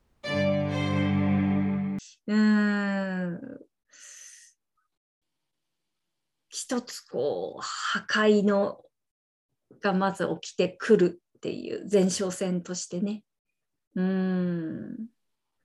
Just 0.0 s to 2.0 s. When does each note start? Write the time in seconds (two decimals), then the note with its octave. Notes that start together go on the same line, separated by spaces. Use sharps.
0.24 G2 D3 D5
0.69 C5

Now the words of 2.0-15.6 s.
うん。一つこう、破壊のがまず起きてくるっていう前哨戦としてね。うん。